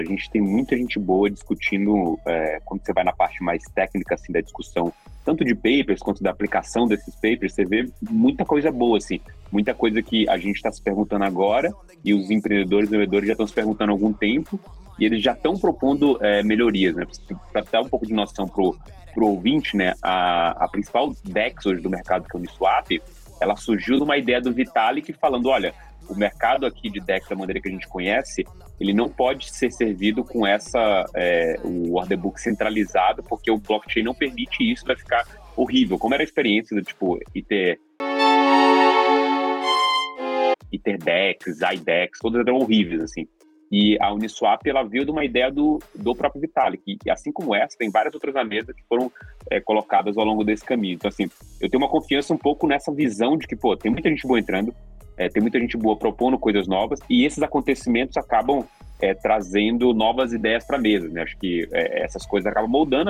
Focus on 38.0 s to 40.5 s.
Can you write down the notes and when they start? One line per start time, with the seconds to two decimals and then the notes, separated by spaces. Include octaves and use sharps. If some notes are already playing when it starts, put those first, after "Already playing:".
Already playing: C#4 F#4 A4
38.19 A5
38.48 A#5
39.63 C6
40.20 C4 F4 G#4